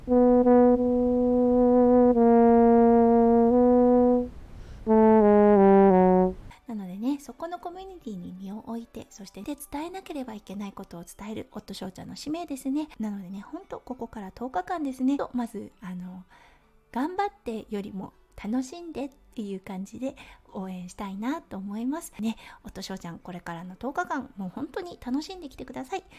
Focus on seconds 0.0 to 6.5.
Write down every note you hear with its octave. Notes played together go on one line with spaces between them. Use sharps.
B3
B3
B3
A#3
B3
A3
G#3
G3
F#3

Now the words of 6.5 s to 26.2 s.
なのでねそこのコミュニティに身を置いてそしてで伝えなければいけないことを伝える夫翔ちゃんの使命ですね。なのでねほんとここから10日間ですね。とまずあの頑張ってよりも楽しんでっていう感じで応援したいなと思いますね。おとしょうちゃん、これからの10日間、もう本当に楽しんできてください。